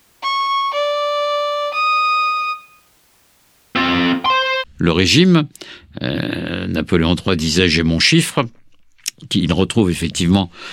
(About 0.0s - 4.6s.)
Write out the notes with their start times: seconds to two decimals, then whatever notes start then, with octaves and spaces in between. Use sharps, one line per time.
0.23 C#6
0.73 D5
1.73 D#6
3.76 C4 F4
4.26 C5 C6